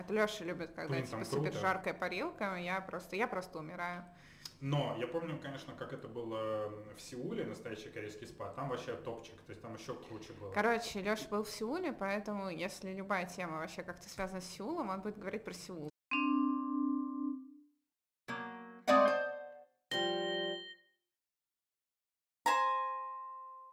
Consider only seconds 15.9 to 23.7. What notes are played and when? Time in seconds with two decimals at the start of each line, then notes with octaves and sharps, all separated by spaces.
16.11 C4 D4
18.28 F#3 A#3
18.88 G#3 A3 C4 D5 D#5 F#5
19.08 C5
19.91 F3 G3 A#6 G7
22.46 C5 G#5 A#5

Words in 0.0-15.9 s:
Это Леша любит, когда Блин, типа супер жаркая парилка, я просто, я просто умираю. Но я помню, конечно, как это было в Сеуле, настоящий корейский спа. Там вообще топчик, то есть там еще круче было. Короче, Леша был в Сеуле, поэтому если любая тема вообще как-то связана с Сеулом, он будет говорить про Сеул.